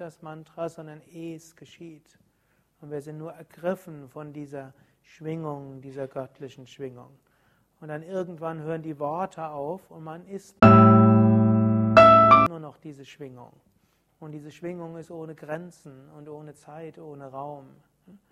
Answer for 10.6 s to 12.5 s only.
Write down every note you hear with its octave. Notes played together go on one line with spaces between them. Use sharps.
A2 G3 E5 E6
E5 E6
D6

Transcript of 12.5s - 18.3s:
nur noch diese Schwingung. Und diese Schwingung ist ohne Grenzen und ohne Zeit, ohne Raum.